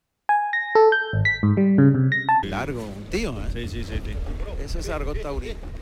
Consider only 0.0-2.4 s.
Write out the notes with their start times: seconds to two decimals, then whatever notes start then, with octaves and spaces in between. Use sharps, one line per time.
0.29 G#5
0.53 A#6
0.75 A4
0.92 G6
1.13 G#1
1.25 B6
1.43 G#2
1.57 G3
1.78 C#3
1.95 C3
2.12 A#6
2.29 A5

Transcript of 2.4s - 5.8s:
y largo, un tío, ¿eh? Sí, sí, sí, sí. Eso es Argot de